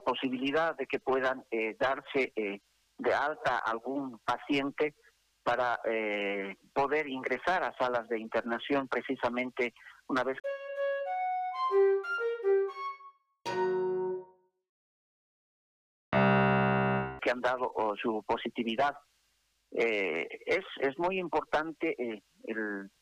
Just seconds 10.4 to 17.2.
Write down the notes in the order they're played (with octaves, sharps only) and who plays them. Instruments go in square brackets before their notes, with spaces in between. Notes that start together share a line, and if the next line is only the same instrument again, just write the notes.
[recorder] C#5
C#5
F#5
C6
G4
F6
A#4
G4
C#6
[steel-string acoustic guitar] D#2 F#3 A#5
[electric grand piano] C2